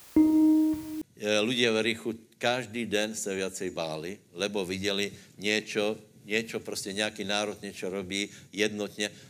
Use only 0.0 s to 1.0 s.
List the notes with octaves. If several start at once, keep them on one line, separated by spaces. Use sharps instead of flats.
D#4